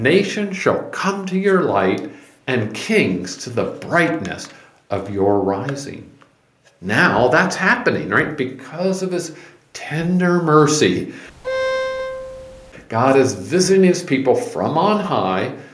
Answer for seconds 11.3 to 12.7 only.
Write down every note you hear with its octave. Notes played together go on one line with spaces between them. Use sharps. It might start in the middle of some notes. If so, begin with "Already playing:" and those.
C5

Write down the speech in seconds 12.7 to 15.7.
God is visiting his people from on high